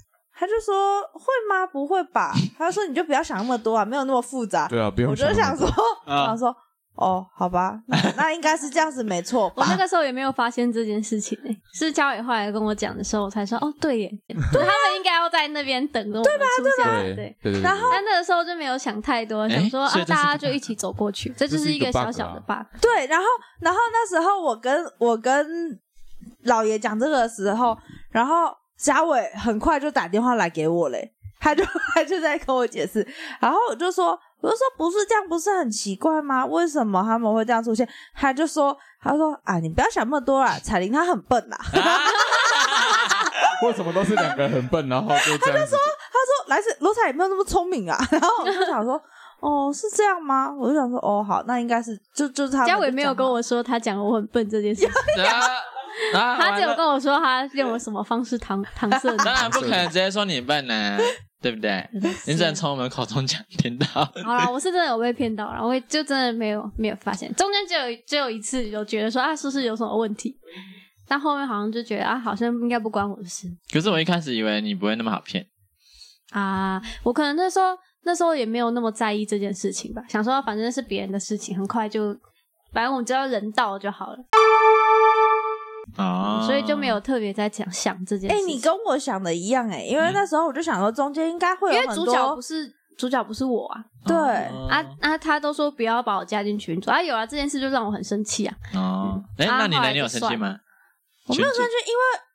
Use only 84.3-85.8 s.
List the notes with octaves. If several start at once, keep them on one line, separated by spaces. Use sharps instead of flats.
A4 D6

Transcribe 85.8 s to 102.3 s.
啊，所以就没有特别在讲想这件事。哎，你跟我想的一样哎，因为那时候我就想说中间应该会有很多，因为主角不是主角不是我啊，对。啊啊，他都说不要把我加进群组。啊，有啊，这件事就让我很生气啊。哦，哎，那你呢？你有生气吗？我没有生气，因为